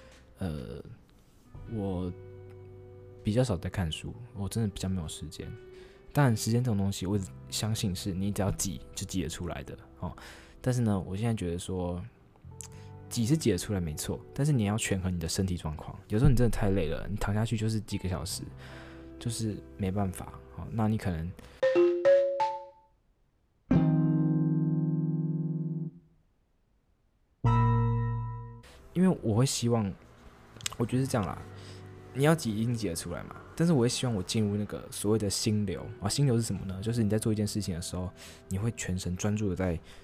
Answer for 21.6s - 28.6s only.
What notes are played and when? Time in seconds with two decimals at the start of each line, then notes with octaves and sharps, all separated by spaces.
21.63 C5
21.75 F4
22.05 C#5
22.40 A5
23.71 D#3 F3 C4
27.44 G1 A#2 A#4 B5 E6 A#6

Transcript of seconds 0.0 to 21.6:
呃，我比较少在看书，我真的比较没有时间。但时间这种东西，我相信是你只要挤就挤得出来的哦。但是呢，我现在觉得说挤是挤得出来没错，但是你要权衡你的身体状况。有时候你真的太累了，你躺下去就是几个小时。就是没办法，好，那你可能，